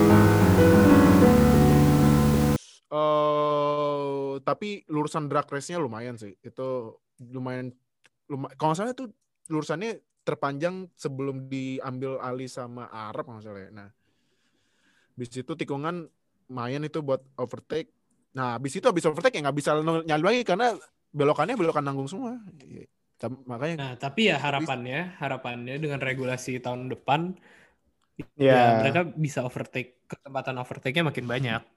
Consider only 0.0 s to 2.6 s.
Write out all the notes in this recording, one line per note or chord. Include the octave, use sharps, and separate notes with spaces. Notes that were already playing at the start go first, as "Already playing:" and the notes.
Already playing: G#2 E3 G#4
G#1
G#1
F#2
E3 B4
G#1
D4
G#1 C#4
F#2
D2 B3
D2
D3 F#4
D3
D2
D2
D3
D3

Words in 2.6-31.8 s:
uh, tapi lurusan drag race-nya lumayan sih. Itu lumayan lumayan kalau salah itu lurusannya terpanjang sebelum diambil alih sama Arab kalau salah ya. nah bis itu tikungan main itu buat overtake. Nah bis itu habis overtake ya nggak bisa nyali lagi karena belokannya belokan nanggung semua. Makanya nah tapi ya harapannya harapannya dengan regulasi tahun depan ya, ya mereka bisa overtake kesempatan overtake-nya makin banyak